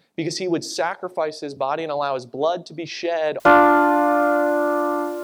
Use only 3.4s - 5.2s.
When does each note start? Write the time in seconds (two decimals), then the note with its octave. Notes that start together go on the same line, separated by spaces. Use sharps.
3.45 D4 F4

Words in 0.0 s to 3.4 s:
because he would sacrifice his body and allow his blood to be shed